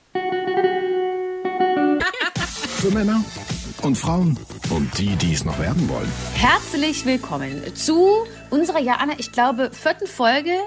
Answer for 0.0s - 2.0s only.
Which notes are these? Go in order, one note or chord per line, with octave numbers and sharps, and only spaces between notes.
F#4
F#4
F#4
G4
F#4
F#4
F#4
D4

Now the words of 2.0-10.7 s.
Für Männer und Frauen und die, die es noch werden wollen. Herzlich willkommen zu unserer, ja, Anna, ich glaube, vierten Folge